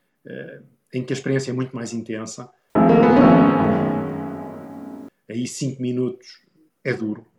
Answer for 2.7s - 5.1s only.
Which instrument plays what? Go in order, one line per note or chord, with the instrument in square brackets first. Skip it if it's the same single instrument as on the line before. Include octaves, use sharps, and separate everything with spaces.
[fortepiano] G#1 G#2 F3 G#3
A#3
B3
G#1 G#2 F3 G#3 C#4
F#2 D#3 G#3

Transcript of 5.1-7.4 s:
Aí 5 minutos é duro.